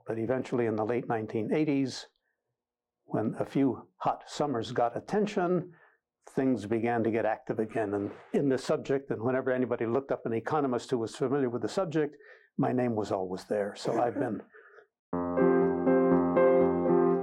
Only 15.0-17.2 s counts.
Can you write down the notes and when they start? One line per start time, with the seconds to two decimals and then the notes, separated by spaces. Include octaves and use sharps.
15.13 F2
15.37 F3 C4 G4 C5
15.61 F2
15.86 F3 C4 G4 C5
16.11 F2
16.36 F3 C4 G4 C5
16.60 F2
16.85 F3 C4 G4 C5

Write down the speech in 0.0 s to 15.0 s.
But eventually, in the late 1980s, when a few hot summers got attention, things began to get active again and in the subject. And whenever anybody looked up an economist who was familiar with the subject, my name was always there. So I've been.